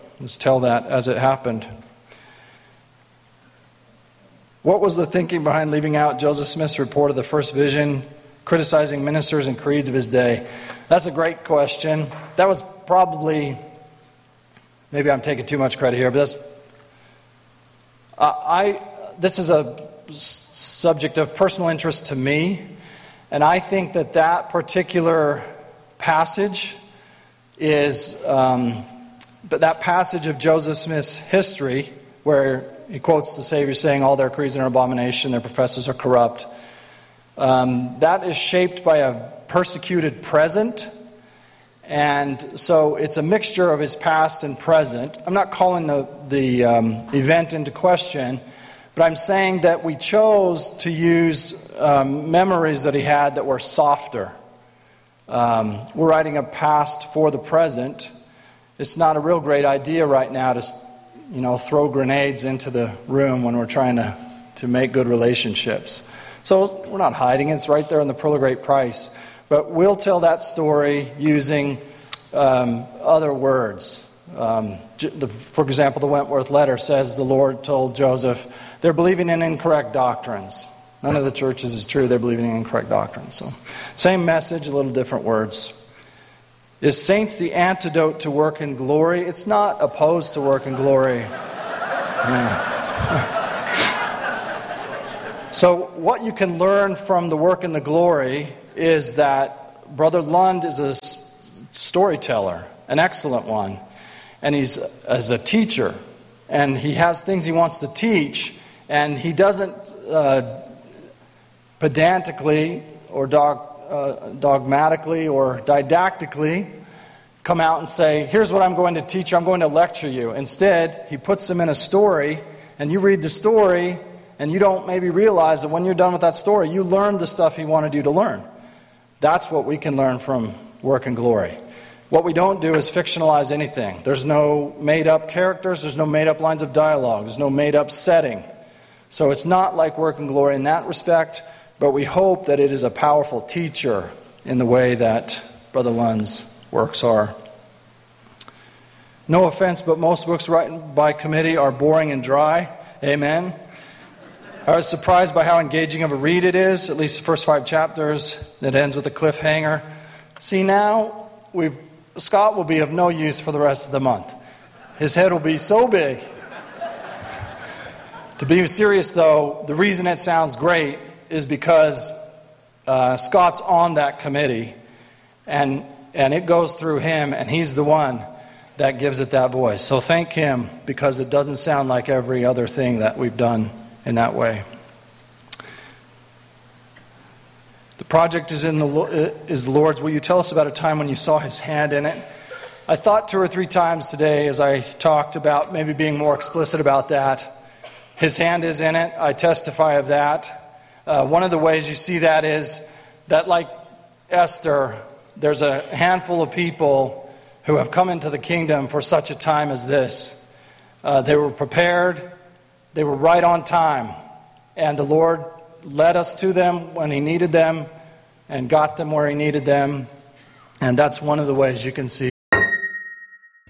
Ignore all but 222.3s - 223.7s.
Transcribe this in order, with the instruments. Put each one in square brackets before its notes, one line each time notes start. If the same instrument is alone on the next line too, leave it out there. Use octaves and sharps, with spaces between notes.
[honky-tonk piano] A#6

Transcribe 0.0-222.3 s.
Let's tell that as it happened. What was the thinking behind leaving out Joseph Smith's report of the first vision, criticizing ministers and creeds of his day? That's a great question. That was probably, maybe I'm taking too much credit here, but that's, uh, I, this is a subject of personal interest to me, and I think that that particular passage is, um, but that passage of Joseph Smith's history, where he quotes the Savior saying, All their creeds are an abomination, their professors are corrupt. Um, that is shaped by a persecuted present. And so it's a mixture of his past and present. I'm not calling the, the um, event into question, but I'm saying that we chose to use um, memories that he had that were softer. Um, we're writing a past for the present. It's not a real great idea right now to you know, throw grenades into the room when we're trying to, to make good relationships. So we're not hiding it, it's right there in the Pearl of Great Price. But we'll tell that story using um, other words. Um, the, for example, the Wentworth letter says the Lord told Joseph, they're believing in incorrect doctrines. None of the churches is true, they're believing in incorrect doctrines. So, same message, a little different words. Is saints the antidote to Work and Glory? It's not opposed to Work and Glory. Yeah. so, what you can learn from the Work and the Glory is that Brother Lund is a storyteller, an excellent one, and he's as a teacher, and he has things he wants to teach, and he doesn't uh, pedantically or dog, uh, dogmatically or didactically come out and say, Here's what I'm going to teach you, I'm going to lecture you. Instead, he puts them in a story, and you read the story, and you don't maybe realize that when you're done with that story, you learned the stuff he wanted you to learn. That's what we can learn from Work and Glory. What we don't do is fictionalize anything. There's no made up characters, there's no made up lines of dialogue, there's no made up setting. So it's not like Work and Glory in that respect. But we hope that it is a powerful teacher in the way that Brother Lund's works are. No offense, but most books written by committee are boring and dry. Amen. I was surprised by how engaging of a read it is, at least the first five chapters It ends with a cliffhanger. See, now we've, Scott will be of no use for the rest of the month. His head will be so big. to be serious, though, the reason it sounds great is because uh, Scott's on that committee, and, and it goes through him, and he's the one that gives it that voice. So thank him because it doesn't sound like every other thing that we've done in that way. The project is in the is the Lord's. Will you tell us about a time when you saw His hand in it? I thought two or three times today as I talked about maybe being more explicit about that. His hand is in it. I testify of that. Uh, one of the ways you see that is that, like Esther, there's a handful of people who have come into the kingdom for such a time as this. Uh, they were prepared, they were right on time, and the Lord led us to them when He needed them and got them where He needed them. And that's one of the ways you can see